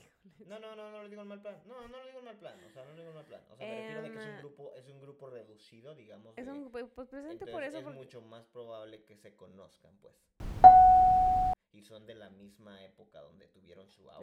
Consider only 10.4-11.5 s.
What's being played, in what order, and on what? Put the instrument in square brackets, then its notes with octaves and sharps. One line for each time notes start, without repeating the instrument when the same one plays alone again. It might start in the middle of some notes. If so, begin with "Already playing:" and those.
[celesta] F#5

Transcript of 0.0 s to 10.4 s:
No, no, no, no lo digo en mal plan. No, no lo digo en mal plan. O sea, no lo digo en mal plan. O sea, me refiero de que es un Em, grupo, es un grupo reducido, digamos. Es de- un, pues pues, presente por eso. es porque- mucho más probable que se conozcan, pues.